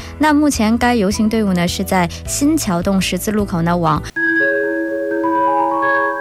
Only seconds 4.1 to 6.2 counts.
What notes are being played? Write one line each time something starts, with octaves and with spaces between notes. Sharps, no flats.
E4 G#6
G6
G#4 C#5 G#6
E4
G#4 C#5
E4 G6
B5
G#4 C#5 B5
G#5
E4 A#5
C#6
G#4 C#5 G#6
G6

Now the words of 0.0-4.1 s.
那目前该游行队伍呢是在新桥洞十字路口呢往。